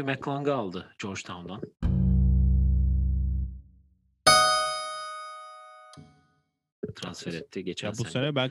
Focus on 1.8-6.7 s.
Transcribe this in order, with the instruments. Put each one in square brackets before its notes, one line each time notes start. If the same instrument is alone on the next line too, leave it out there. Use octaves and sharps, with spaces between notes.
[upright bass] C2 F#2
[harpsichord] D#5 F#5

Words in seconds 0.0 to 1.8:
McClung'ı aldı Georgetown'dan.